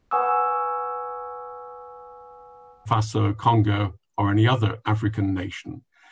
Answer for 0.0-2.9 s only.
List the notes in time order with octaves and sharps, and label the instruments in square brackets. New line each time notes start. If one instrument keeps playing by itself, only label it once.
[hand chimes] B4 F#5 G#5 C#6 D#6 E6